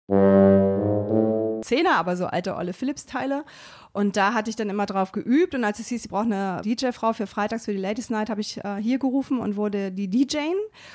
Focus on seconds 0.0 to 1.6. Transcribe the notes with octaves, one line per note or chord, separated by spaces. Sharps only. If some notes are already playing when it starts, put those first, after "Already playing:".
G2
G#2
A2